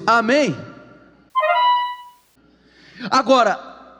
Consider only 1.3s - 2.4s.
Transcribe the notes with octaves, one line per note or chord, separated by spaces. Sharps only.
C6
D#5
F5
B5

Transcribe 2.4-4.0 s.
Agora,